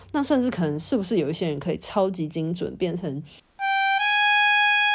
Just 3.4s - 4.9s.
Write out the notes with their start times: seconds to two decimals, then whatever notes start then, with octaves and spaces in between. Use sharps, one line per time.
3.61 G5
4.00 G#5